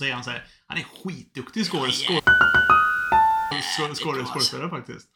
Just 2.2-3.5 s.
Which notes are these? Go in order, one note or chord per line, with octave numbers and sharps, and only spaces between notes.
F#6
F6
F#6
D#6
A5